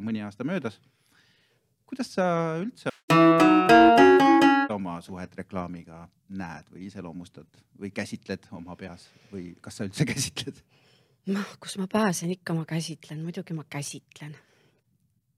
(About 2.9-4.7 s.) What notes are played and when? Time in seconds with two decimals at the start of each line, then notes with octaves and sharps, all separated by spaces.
3.10 E3 E4
3.39 F#3 D#4
3.68 A#3 E4
3.97 C#4 F#4
4.20 C#4
4.26 E4
4.41 C#4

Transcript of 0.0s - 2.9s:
mõni aasta möödas. kuidas sa üldse